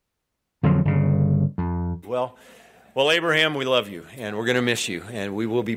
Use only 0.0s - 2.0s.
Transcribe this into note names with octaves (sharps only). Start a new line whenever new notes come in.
F2 D3 F3 F#3
G1 C#3
F2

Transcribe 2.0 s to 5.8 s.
Well, well, Abraham, we love you, and we're going to miss you, and we will be